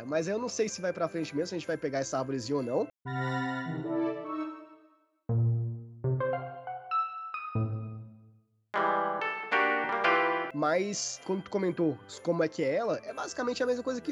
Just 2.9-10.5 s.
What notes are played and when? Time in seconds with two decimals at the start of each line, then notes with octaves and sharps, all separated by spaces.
3.05 C3 F#5 B5 F6 A6 A#6
3.65 C3 D#3 E3
3.83 E4 A4 D5
4.23 D#4 C#6 E6
5.29 A#2
6.04 C3
6.20 C5
6.33 F5
6.67 F#5
6.91 E6
7.34 D#6
7.55 A2
8.74 E3 G3 G#3
9.22 A4
9.52 A#3 D4 F#4 G4 A#4
9.89 G3 A#3
10.04 E3 E4 F4 G4 B4